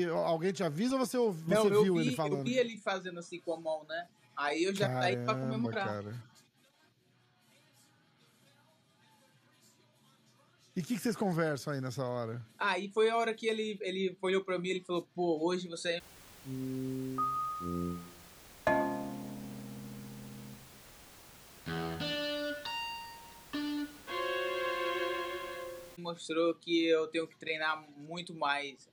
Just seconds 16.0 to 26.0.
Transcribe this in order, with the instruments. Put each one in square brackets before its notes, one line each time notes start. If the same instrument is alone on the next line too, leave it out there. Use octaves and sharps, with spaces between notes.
[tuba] C3
[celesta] D#6
[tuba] F2
[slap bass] C3 G#3 B3 [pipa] F3 [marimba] C#4 [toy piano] D#5
[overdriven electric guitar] E2
D4
A#5
D4
[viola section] F4 F#4 C5 C#5